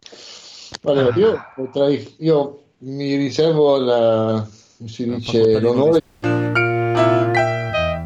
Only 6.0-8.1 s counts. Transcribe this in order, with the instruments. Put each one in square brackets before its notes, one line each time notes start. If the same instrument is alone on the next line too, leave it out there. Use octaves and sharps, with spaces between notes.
[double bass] A#2 [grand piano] F3 [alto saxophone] D4
[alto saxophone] F4 [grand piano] F6 C#7 D7
[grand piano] C3 E4 E5
E5 G5 B6
[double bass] E2 [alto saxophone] D#5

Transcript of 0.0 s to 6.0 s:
Allora, io potrei, io mi riservo la, si La dice, l'onore